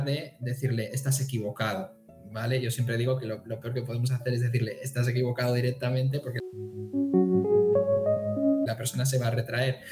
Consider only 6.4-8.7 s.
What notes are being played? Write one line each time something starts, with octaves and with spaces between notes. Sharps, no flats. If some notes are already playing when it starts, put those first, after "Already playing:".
Already playing: F#4
G#2
G#2
C#4
F#3 F#4
G#2
G#4
G#2
G#2 C#5
G#2
D#5
G#2
C#4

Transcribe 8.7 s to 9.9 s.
la persona se va a retraer,